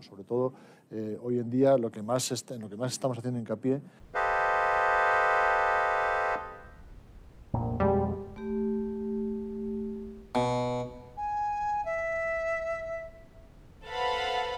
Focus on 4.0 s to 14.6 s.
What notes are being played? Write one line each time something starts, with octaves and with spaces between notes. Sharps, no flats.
G4 A4 B4 C5 D#5 F5
F1 A#1 A#2
F2 B2 G3 G#3
A3 G4
B2
G#5
E5
A4 B4 C5 F5 F#5 B5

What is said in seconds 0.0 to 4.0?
Sobre todo, eh, hoy en día lo que más en lo que más estamos haciendo hincapié